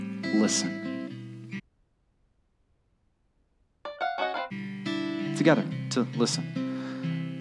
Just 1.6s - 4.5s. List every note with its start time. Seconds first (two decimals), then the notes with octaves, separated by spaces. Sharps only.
3.85 D5
4.01 F5 F#5
4.18 C#4 F#4 A#4 D#5 F#5
4.34 C4 E4 B4 F5